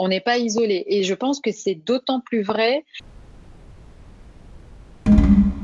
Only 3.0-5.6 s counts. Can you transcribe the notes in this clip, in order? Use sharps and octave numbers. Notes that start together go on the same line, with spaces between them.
G#3
D4
C#4
G3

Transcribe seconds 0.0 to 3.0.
On n'est pas isolé. Et je pense que c'est d'autant plus vrai